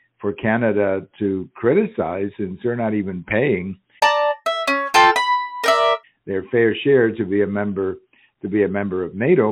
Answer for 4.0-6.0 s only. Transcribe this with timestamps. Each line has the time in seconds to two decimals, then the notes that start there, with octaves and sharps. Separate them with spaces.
4.02 D5 A5 A#5
4.46 E5
4.67 C#4
4.94 F4 A4 G5 A5
5.16 B5
5.64 A#4 D5 E5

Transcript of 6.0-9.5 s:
their fair share to be a member to be a member of NATO.